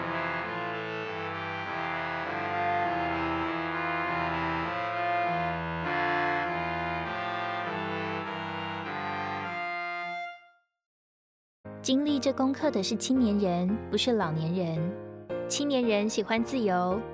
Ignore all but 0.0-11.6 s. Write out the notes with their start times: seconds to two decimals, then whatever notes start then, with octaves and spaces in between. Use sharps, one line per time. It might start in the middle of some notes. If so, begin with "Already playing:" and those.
Already playing: F2 C3 E3
0.12 E4
0.42 A2 E3 F4
0.73 A4
1.03 G2 E3
1.33 G4
1.63 F2 C3 E3
1.92 E4
2.23 G2 D3 F3
2.52 F4
2.83 E2 C3 E3
3.12 E4
3.43 F2 E3
3.72 F4
4.03 E2 C3 E3
4.33 E4
4.64 A2 F3
4.94 F4
5.23 E2 E3
5.83 F2 D3 F3 F4
6.43 E2 E3 F4
7.04 A2 F3 G4
7.63 G2 E3 A4
8.24 G2 E3 A#4
8.84 G2 D3 F3 G5
9.43 F3 F5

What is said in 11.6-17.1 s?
经历这功课的是青年人，不是老年人。青年人喜欢自由。